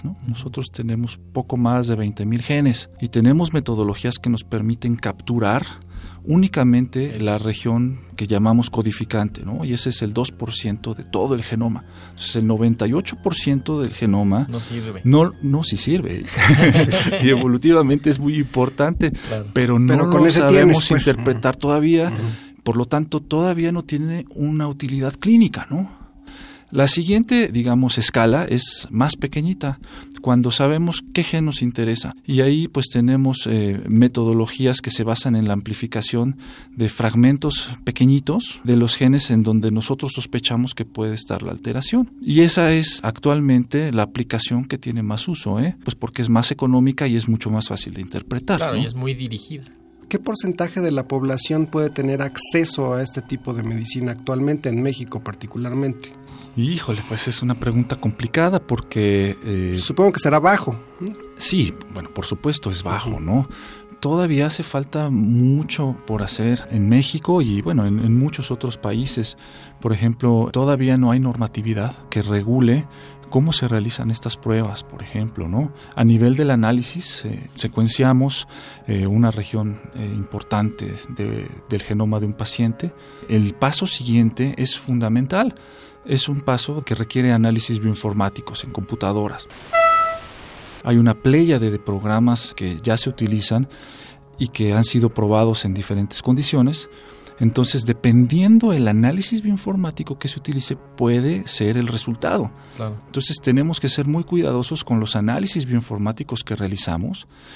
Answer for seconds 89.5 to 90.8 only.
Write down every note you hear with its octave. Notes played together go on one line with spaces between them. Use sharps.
E5